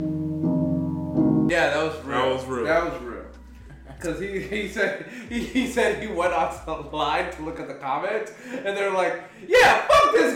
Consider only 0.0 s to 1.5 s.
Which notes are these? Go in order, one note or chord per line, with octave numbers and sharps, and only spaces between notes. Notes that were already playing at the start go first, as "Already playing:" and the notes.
Already playing: F2 D#3
F2 C3 D#3
D2 C3 D#3